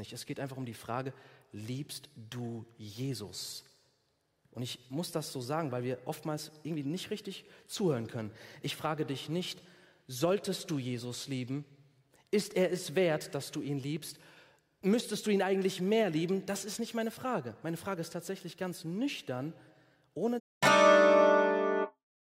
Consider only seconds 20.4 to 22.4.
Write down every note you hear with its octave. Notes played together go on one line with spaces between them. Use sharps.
G3 A3 D4 D#4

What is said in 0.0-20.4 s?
nicht. Es geht einfach um die Frage, liebst du Jesus? Und ich muss das so sagen, weil wir oftmals irgendwie nicht richtig zuhören können. Ich frage dich nicht, solltest du Jesus lieben? Ist er es wert, dass du ihn liebst? Müsstest du ihn eigentlich mehr lieben? Das ist nicht meine Frage. Meine Frage ist tatsächlich ganz nüchtern, ohne